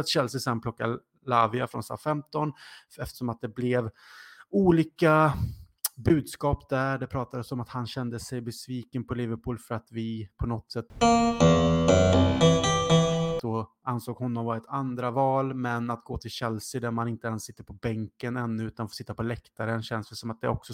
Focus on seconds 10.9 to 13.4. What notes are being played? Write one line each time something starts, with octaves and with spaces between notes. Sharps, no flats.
A#3
E2
F#2
C2
E3
G4
E3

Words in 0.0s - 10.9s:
att Chelsea sen plockar Lavia från SA-15 eftersom att det blev olika budskap där. Det pratades om att han kände sig besviken på Liverpool för att vi på något sätt